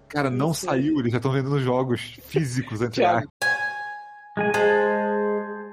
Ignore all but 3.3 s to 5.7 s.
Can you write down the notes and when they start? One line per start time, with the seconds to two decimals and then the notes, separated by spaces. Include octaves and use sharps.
3.42 G#5
4.37 G#3 G#4 G#5
4.54 G#3 C5 G#5 A5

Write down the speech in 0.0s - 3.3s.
Cara, não Isso. saiu, eles já estão vendendo jogos físicos, entre Thiago, aspas.